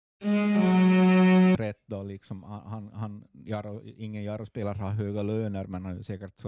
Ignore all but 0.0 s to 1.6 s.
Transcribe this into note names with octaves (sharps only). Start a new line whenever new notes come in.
G#3
F#3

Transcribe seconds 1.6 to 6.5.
rätt. Då, liksom, han, han, Jaro, ingen Jaro-spelare har höga löner, men han har säkert så